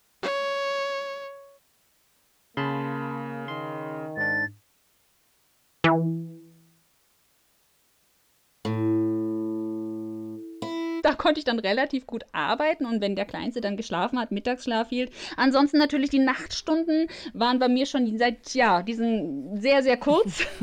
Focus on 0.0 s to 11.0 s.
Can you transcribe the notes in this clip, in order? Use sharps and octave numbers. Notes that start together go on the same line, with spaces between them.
C#5
C#3 A#3 A5 B5 C6
D#3 C6
G#2 D4 A6
E3
A2
E4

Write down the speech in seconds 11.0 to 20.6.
Da konnte ich dann relativ gut arbeiten und wenn der Kleinste dann geschlafen hat, Mittagsschlaf hielt. Ansonsten natürlich die Nachtstunden waren bei mir schon seit, ja, diesen sehr, sehr kurz,